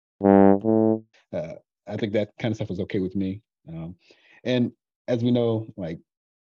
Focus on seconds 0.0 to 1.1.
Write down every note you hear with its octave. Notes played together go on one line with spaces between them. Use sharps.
G2
A2